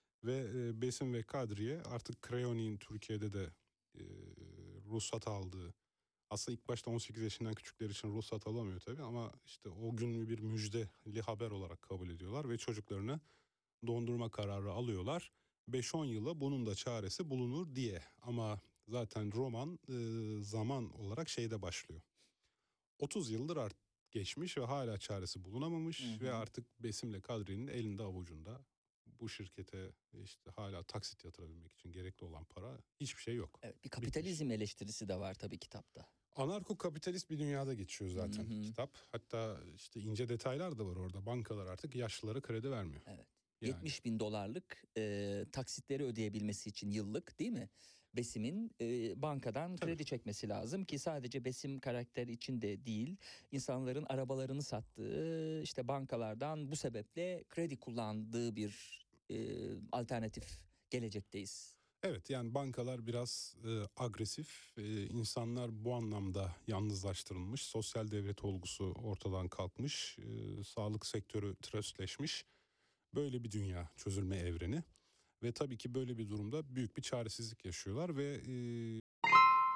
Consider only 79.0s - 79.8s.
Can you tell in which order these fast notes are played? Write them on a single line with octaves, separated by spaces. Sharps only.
A#5 C7 D#7 C6 E6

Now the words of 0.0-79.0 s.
ve e, Besim ve Kadriye artık Creoni'nin Türkiye'de de e, ruhsat aldığı aslında ilk başta 18 yaşından küçükler için ruhsat alamıyor tabii ama işte o gün bir müjdeli haber olarak kabul ediyorlar ve çocuklarını dondurma kararı alıyorlar. 5-10 yıla bunun da çaresi bulunur diye ama zaten roman e, zaman olarak şeyde başlıyor. 30 yıldır art geçmiş ve hala çaresi bulunamamış Hı hı. ve artık Besim'le Kadri'nin elinde avucunda bu şirkete işte hala taksit yatırabilmek için gerekli olan para hiçbir şey yok. Evet, bir kapitalizm eleştirisi de var tabii kitapta. Anarko kapitalist bir dünyada geçiyor zaten Hı hı. kitap. Hatta işte ince detaylar da var orada. Bankalar artık yaşlılara kredi vermiyor. Evet. Yani. 70 bin dolarlık e, taksitleri ödeyebilmesi için yıllık değil mi? Besim'in e, bankadan Tabii. kredi çekmesi lazım ki sadece Besim karakteri için de değil insanların arabalarını sattığı işte bankalardan bu sebeple kredi kullandığı bir e, alternatif gelecekteyiz. Evet yani bankalar biraz e, agresif. E, insanlar bu anlamda yalnızlaştırılmış. Sosyal devlet olgusu ortadan kalkmış. E, sağlık sektörü tröstleşmiş. Böyle bir dünya çözülme evreni. Ve tabii ki böyle bir durumda büyük bir çaresizlik yaşıyorlar ve e,